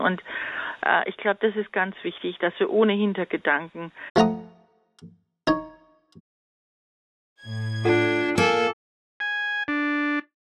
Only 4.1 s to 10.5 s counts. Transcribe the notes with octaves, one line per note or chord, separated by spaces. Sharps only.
F3 A3 F#5 A#5 D#6
D#4 C#5
A2 G#6
D4 F4 A4 F#5
A#3 A4 G#5
G#5
D4